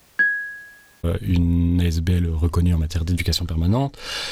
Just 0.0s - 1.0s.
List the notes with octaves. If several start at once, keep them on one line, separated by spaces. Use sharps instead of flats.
G#6